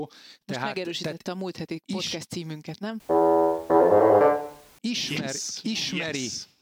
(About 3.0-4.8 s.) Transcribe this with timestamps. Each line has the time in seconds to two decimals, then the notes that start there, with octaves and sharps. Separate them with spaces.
3.09 E2
3.70 E2
3.80 F2
3.90 G#2
4.00 A2
4.11 G#2
4.20 D3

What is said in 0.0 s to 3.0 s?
Most tehát, megerősítette tehát a múlt heti podcast is, címünket, nem?